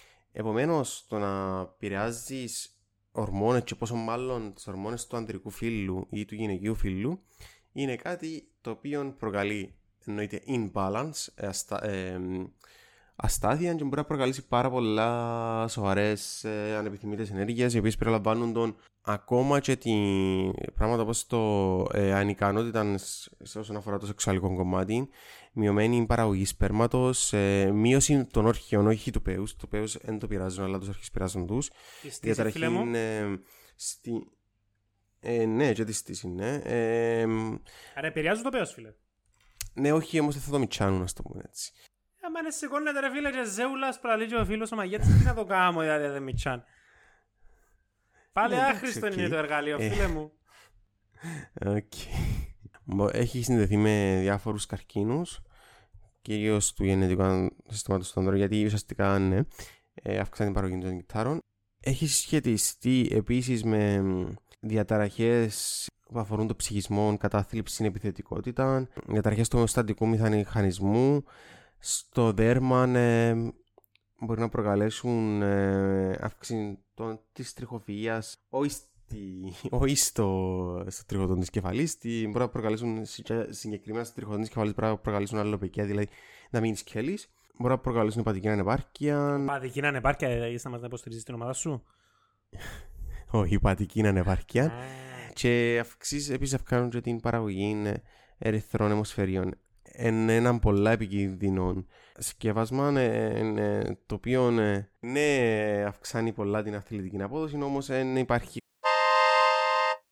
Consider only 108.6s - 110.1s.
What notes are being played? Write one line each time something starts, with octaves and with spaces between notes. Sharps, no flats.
C5 D#5 A5 A#5 C6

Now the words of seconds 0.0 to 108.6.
Επομένως, το να επηρεάζεις ορμόνες και πόσο μάλλον τις ορμόνες του ανδρικού φύλου ή του γυναικείου φύλου είναι κάτι το οποίο προκαλεί εννοείται imbalance, ε, αστα, ε, αστάθεια και μπορεί να προκαλέσει πάρα πολλά σοβαρές ε, ανεπιθυμητές ενέργειες, οι οποίες περιλαμβάνουν τον ακόμα και τη πράγματα όπως το ε, ανικανότητα όσον αφορά το σεξουαλικό κομμάτι, μειωμένη παραγωγή σπέρματος, ε, μείωση των όρχιων, όχι του πέους. Το πέος δεν το πειράζουν, αλλά τους όρχεις πειράζουν τους. Διαταραχή είναι. Στη... Ε, ναι, και τη στύση, ναι. Ε, Άρα επηρεάζουν το πέος, φίλε. Ναι, όχι, όμως δεν θα το μιτσάνουν, ας το πούμε έτσι. Άμα εν σηκώνεται ρε φίλε και ζέουλας πραλεί ο φίλος ο Μαγέτης τι να το κάνω δηλαδή δεν μιτσάν. Πάλι Ναι, άχρηστο εντάξει, είναι οκ. το εργαλείο Ε. φίλε μου. Οκ. Μπο- Έχει συνδεθεί με διάφορους καρκίνους, κυρίως του γενετικού συστήματος του ανδρών, γιατί ουσιαστικά ναι, ε, αυξάνει την παραγωγή των κυττάρων. Έχει σχετιστεί επίσης με διαταραχές που αφορούν το ψυχισμό, κατάθλιψη, επιθετικότητα, διαταραχές του στυτικού μηχανισμού, στο δέρμα ε, μπορεί να προκαλέσουν ε, αύξηση των, της τριχοφυΐας. Όχι, στη, όχι στο, στο τριχωτόν της κεφαλής. Στη, μπορεί να προκαλέσουν συγκε- συγκεκριμένα στο τριχωτόν της κεφαλής μπορεί να προκαλέσουν αλωπεκία δηλαδή να μείνει σκέλης μπορεί να προκαλέσουν υπατική ανεπάρκεια. Παδική να ανεπάρκεια είσαι να μας να υποστηρίζεις την ομάδα σου; όχι υπατική ανεπάρκεια. Α, και αυξήσεις, επίσης αυξάνουν και την παραγωγή ε, ερυθρών αιμοσφαιρίων. Είναι ένα πολλά επικίνδυνο σκεύασμα ε, ε, το οποίο ε, ναι αυξάνει πολλά την αθλητική απόδοση όμως δεν υπάρχει